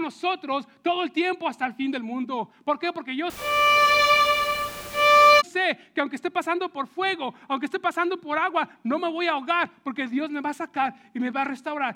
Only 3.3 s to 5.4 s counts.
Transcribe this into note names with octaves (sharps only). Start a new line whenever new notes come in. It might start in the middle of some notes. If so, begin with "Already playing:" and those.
D5
D5